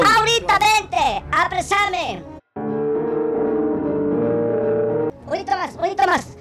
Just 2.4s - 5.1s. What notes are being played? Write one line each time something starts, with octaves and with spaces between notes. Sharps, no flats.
D2 D3 A3
D#3 A#3 F4 A4
D#2 D#3 A3 D4
G2 D3 A3 D4
A#2 F3 A#3 D#4
C2 A#2 A3
D#3 A#3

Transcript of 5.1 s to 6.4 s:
Unito más, unito más,